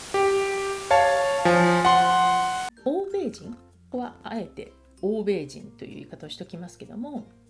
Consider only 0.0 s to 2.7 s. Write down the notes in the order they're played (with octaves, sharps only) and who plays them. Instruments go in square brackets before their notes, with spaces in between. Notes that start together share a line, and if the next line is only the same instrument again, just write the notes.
[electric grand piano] G4
C#5 F5 A5
F3 G#5
F#5 C6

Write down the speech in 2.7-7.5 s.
欧米人ここはあえて欧米人という言い方をしときますけども